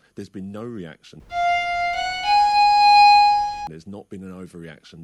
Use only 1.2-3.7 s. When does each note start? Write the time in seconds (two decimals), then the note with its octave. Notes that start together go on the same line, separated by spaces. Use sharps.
1.32 F5
1.95 F#5
2.26 G#5